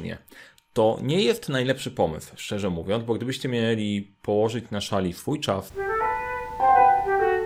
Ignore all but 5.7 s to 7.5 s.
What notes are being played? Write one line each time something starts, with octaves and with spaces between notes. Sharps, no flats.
G4
A4
B4 A5
C5 G5
F#5
B4 G5
G4
F#4 A4